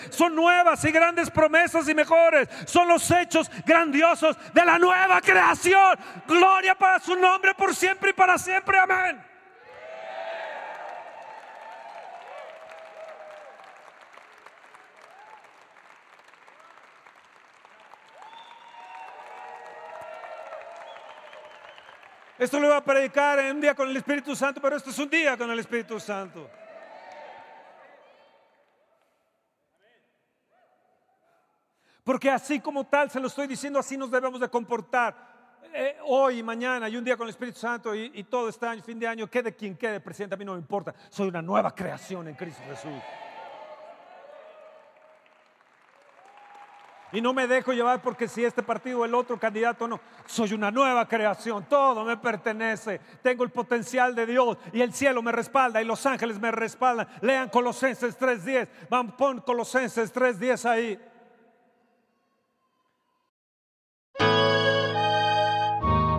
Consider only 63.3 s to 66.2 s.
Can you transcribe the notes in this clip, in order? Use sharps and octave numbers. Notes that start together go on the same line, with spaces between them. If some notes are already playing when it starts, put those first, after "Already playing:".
A2 E3 B3 C#5 F#6 G#6
D#5 G#5 G6
D#2 G#2 D#4 C#6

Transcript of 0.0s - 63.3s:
Son nuevas y grandes promesas y mejores. Son los hechos grandiosos de la nueva creación. Gloria para su nombre por siempre y para siempre. Amén. Esto lo iba a predicar en un día con el Espíritu Santo, pero esto es un día con el Espíritu Santo. Porque así como tal, se lo estoy diciendo, así nos debemos de comportar. Eh, hoy y mañana y un día con el Espíritu Santo y, todo este año, fin de año, quede quien quede presidente, a mí no me importa. Soy una nueva creación en Cristo Jesús. Y no me dejo llevar porque si este partido o el otro candidato no. Soy una nueva creación, todo me pertenece. Tengo el potencial de Dios y el cielo me respalda y los ángeles me respaldan. Lean Colosenses 3.10. Van, pon Colosenses 3.10 ahí.